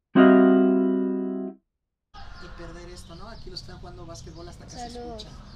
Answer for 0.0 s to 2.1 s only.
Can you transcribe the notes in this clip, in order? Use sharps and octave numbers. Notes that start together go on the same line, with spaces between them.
G3 C4 E4 F#4 D#5 F5